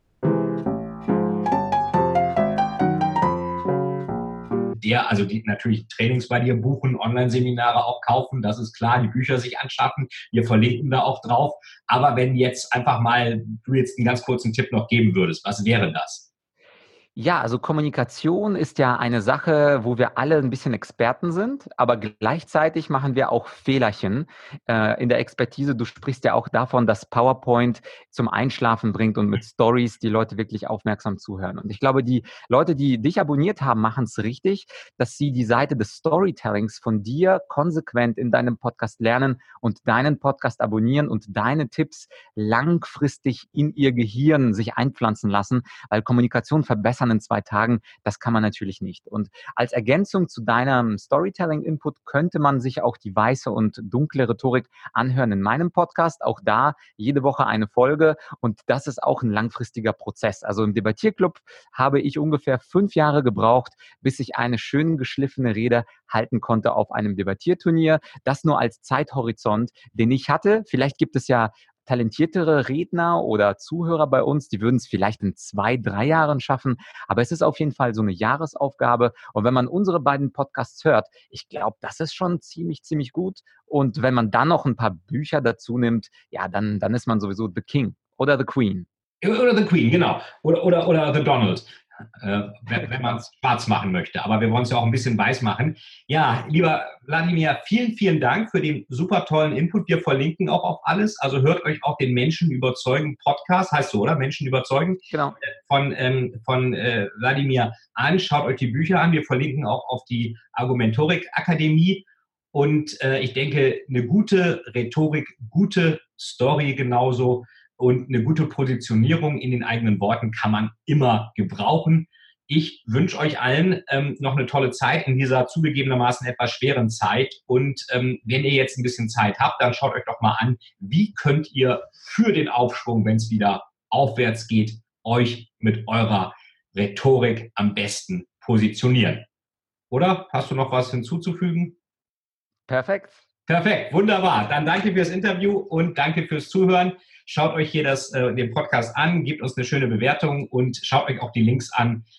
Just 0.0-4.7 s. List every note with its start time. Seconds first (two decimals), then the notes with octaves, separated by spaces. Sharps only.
0.23 C3 E3 G#3
0.66 A1
1.08 G#2 F3 G#3
1.46 G#5
1.52 G1 A5
1.72 G#5
1.94 F2 C3 A5
2.15 F5
2.36 G#1 E5
2.58 G5
2.79 F#2 D#3 F#5
3.01 G5
3.16 A#5
3.22 F2 B5
3.65 C#3 F#3
4.08 A#1
4.51 A#2 G3